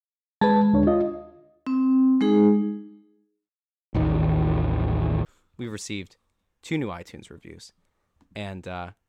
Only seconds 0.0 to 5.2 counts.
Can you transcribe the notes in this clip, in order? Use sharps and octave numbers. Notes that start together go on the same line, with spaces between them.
G#3 B4 A5
D2 D4 C#5
F4 D#5
C4
G#3 D#4 G#4
A1 D#2 D#3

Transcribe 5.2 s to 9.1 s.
we've received two new iTunes reviews, and uh,